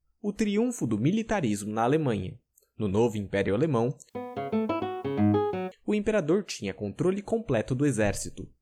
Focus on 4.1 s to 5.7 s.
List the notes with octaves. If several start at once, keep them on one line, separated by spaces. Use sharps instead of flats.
B3
C#3
A3
E4
F#4
C#3
G#2
G#4
F#3